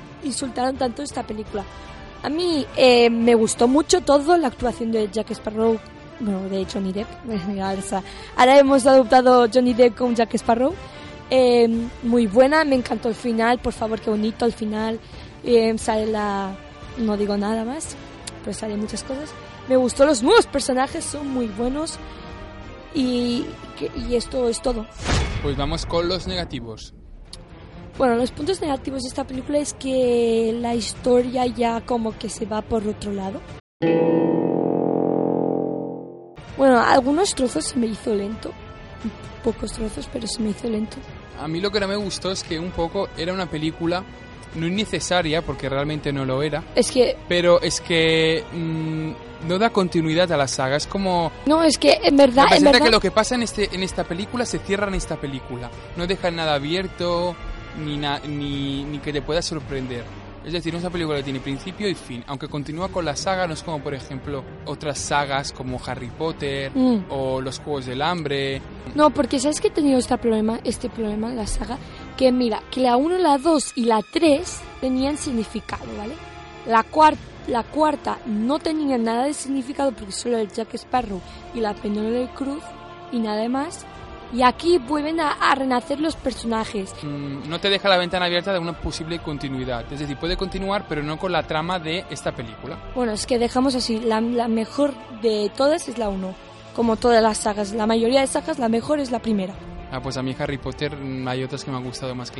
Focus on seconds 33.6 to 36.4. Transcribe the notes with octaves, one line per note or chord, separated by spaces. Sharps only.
F1 E3 A#3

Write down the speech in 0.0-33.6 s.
insultaron tanto esta película. A mí eh, me gustó mucho todo, la actuación de Jack Sparrow, bueno, de Johnny Depp. Ahora, hemos adoptado Johnny Depp con Jack Sparrow. Eh, muy buena, me encantó el final, por favor, qué bonito el final. Eh, sale la... no digo nada más, pues salen muchas cosas. Me gustó los nuevos personajes, son muy buenos. Y, y esto es todo. Pues vamos con los negativos. Bueno, los puntos negativos de esta película es que la historia ya como que se va por otro lado.